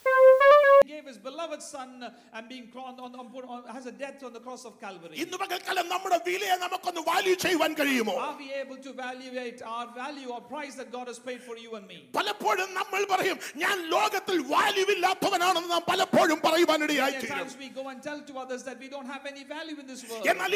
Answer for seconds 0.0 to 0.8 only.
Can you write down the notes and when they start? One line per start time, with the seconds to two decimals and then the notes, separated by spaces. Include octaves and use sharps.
0.06 C5
0.40 C#5
0.51 D5
0.63 C#5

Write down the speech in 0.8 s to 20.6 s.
gave His beloved Son and being crowned on, on, on as a death on the cross of Calvary. ഇന്ന് പകൽക്കാലം നമ്മുടെ വിലയെ നമുക്കൊന്ന് വാല്യൂ ചെയ്യുവാൻ കഴിയുമോ Are we able to evaluate our value or price that God has paid for you and me? പലപ്പോഴും നമ്മൾ പറയും ഞാൻ ലോകത്തിൽ വാല്യൂ ഇല്ലാത്തവനാണെന്ന് നാം പലപ്പോഴും പറയുവാനിടയായി Many തീരും times we go and tell to others that we don't have any value in this world. എന്നാൽ